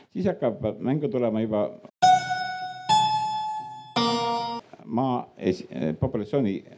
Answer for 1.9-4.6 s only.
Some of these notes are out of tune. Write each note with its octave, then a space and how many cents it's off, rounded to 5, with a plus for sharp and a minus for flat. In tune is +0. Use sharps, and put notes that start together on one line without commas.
F#5 +0
A5 -40
A#3 +5